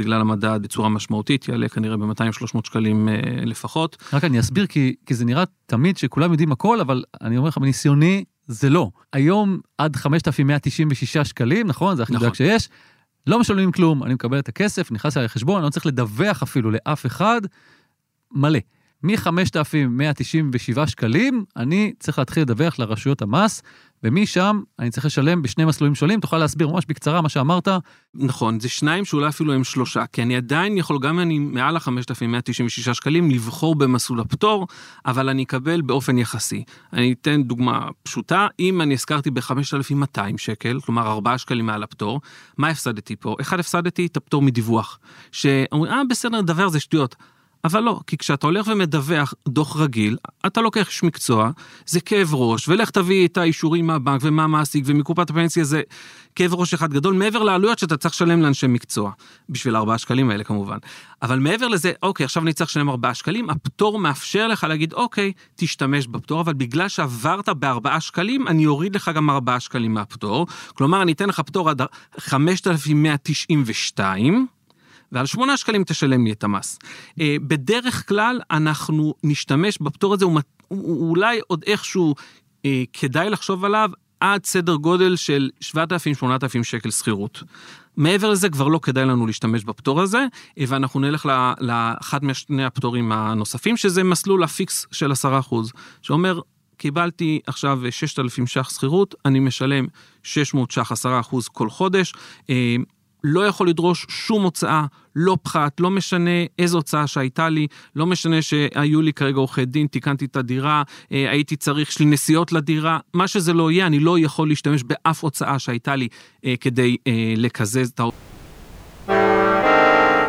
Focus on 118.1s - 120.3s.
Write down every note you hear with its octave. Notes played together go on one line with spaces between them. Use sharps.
A2 G3
D3 G#3 A3 C4 D#4 A#4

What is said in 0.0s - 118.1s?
בגלל המדד בצורה משמעותית, יעלה כנראה ב-200-300 שקלים אה, לפחות. רק אני אסביר כי, כי זה נראה תמיד שכולם יודעים הכל, אבל אני אומר לך מניסיוני, זה לא. היום עד 5,196 שקלים, נכון? זה הכי נכון. מדויק שיש. לא משלמים כלום, אני מקבל את הכסף, נכנס אליי לחשבון, אני לא צריך לדווח אפילו לאף אחד, מלא. מ-5,197 שקלים, אני צריך להתחיל לדווח לרשויות המס, ומשם אני צריך לשלם בשני מסלולים שונים, תוכל להסביר ממש בקצרה מה שאמרת. נכון, זה שניים שאולי אפילו הם שלושה, כי אני עדיין יכול, גם אם אני מעל ה-5,196 שקלים, לבחור במסלול הפטור, אבל אני אקבל באופן יחסי. אני אתן דוגמה פשוטה, אם אני הזכרתי ב-5,200 שקל, כלומר 4 שקלים מעל הפטור, מה הפסדתי פה? אחד, הפסדתי את הפטור מדיווח, שאומרים, אה, בסדר, דבר זה שטויות. אבל לא, כי כשאתה הולך ומדווח דוח רגיל, אתה לוקח איש מקצוע, זה כאב ראש, ולך תביא את האישורים מהבנק ומהמעסיק ומקופת הפנסיה, זה כאב ראש אחד גדול, מעבר לעלויות שאתה צריך לשלם לאנשי מקצוע, בשביל ארבעה שקלים האלה כמובן. אבל מעבר לזה, אוקיי, עכשיו אני צריך לשלם ארבעה שקלים, הפטור מאפשר לך להגיד, אוקיי, תשתמש בפטור, אבל בגלל שעברת בארבעה שקלים, אני אוריד לך גם ארבעה שקלים מהפטור. כלומר, אני אתן לך פטור עד 5,192, ועל 8 שקלים תשלם לי את המס. אה, בדרך כלל אנחנו נשתמש בפטור הזה, הוא, אולי עוד איכשהו אה, כדאי לחשוב עליו עד סדר גודל של 7,000-8,000 שקל שכירות. מעבר לזה כבר לא כדאי לנו להשתמש בפטור הזה, אה, ואנחנו נלך לאחד משני הפטורים הנוספים, שזה מסלול ה fix של 10%, שאומר, קיבלתי עכשיו 6,000 ש"ח שכירות, אני משלם 600 ש"ח 10% כל חודש. לא יכול לדרוש שום הוצאה, לא פחת, לא משנה איזו הוצאה שהייתה לי, לא משנה שהיו לי כרגע עורכי דין, תיקנתי את הדירה, אה, הייתי צריך, יש לי נסיעות לדירה, מה שזה לא יהיה, אני לא יכול להשתמש באף הוצאה שהייתה לי אה, כדי אה, לקזז